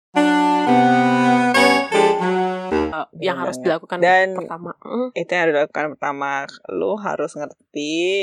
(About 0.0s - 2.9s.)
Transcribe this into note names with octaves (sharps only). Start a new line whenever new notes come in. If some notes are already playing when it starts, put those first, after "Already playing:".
F#3 D4
C3 B3
G2 B3 C#4 C#5
F3 G#3 D4 G4 A4
F#3
D#2